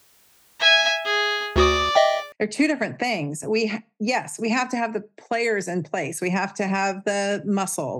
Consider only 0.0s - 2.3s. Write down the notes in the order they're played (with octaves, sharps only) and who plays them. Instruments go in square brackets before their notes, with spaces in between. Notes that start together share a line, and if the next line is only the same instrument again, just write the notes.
[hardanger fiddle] E5 G#5
G#4
[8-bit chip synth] D2 F#4 D#6 [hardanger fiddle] D5 D6
[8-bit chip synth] D#5 E5 G5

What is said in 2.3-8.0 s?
They're two different things. We, yes, we have to have the players in place. We have to have the muscle.